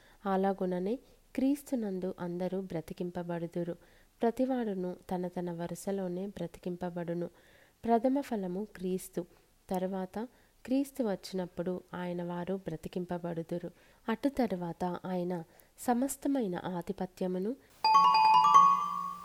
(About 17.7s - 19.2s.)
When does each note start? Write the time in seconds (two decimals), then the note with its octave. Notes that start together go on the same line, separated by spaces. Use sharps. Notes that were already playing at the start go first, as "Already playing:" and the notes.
17.84 A5
17.94 C#6
18.04 B5
18.14 A5
18.25 A5
18.34 B5
18.44 D6
18.54 C#6